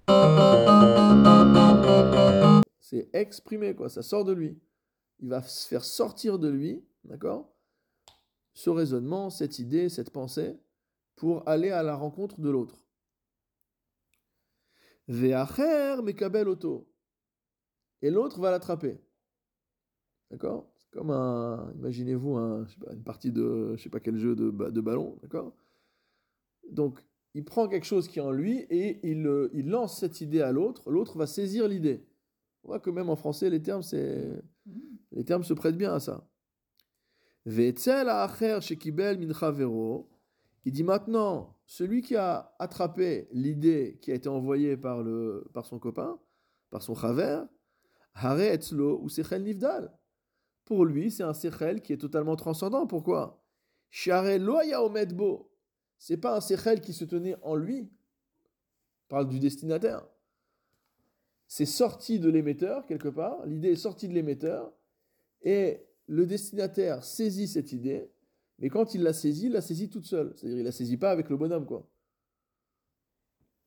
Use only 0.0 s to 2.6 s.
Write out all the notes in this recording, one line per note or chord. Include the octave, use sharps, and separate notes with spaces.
G3 C4
D#3
G3 C4
A#2
G#3 D#4
A#2
G#3 D#4
C#2
C#3 F3 G#3 D#4
C#2
C#3 F3 G#3 D#4
C2
C3 G3
C2
C3 G3
G2
D#3 G#3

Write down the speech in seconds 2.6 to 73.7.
c'est exprimer, quoi, ça sort de lui. Il va se faire sortir de lui, d'accord Ce raisonnement, cette idée, cette pensée, pour aller à la rencontre de l'autre. Ve'acher mekabel auto. Et l'autre va l'attraper. D'accord? C'est comme un. Imaginez-vous un, je sais pas, une partie de. Je sais pas quel jeu de, ba- de ballon, d'accord? Donc, il prend quelque chose qui est en lui et il, euh, il lance cette idée à l'autre. L'autre va saisir l'idée. On voit que même en français, les termes, c'est. Les termes se prêtent bien à ça. Ve'etzel ha'acher shekibel min chavero. Il dit maintenant, celui qui a attrapé l'idée qui a été envoyée par, le, par son copain, par son chaver, hare etzlo ou sechel nivdal. Pour lui, c'est un sechel qui est totalement transcendant. Pourquoi? Share lo haya omed bo. C'est pas un sechel qui se tenait en lui. On parle du destinataire. c'est sorti de l'émetteur quelque part, l'idée est sortie de l'émetteur, et le destinataire saisit cette idée, mais quand il l'a saisit, il la saisit toute seule. C'est-à-dire, il la saisit pas avec le bonhomme, quoi.